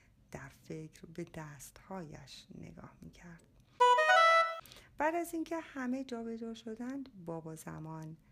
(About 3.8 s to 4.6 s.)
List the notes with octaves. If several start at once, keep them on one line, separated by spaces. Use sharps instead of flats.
B4
D#5
F#5
E5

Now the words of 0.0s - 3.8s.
در فکر به دستهایش نگاه می‌کرد.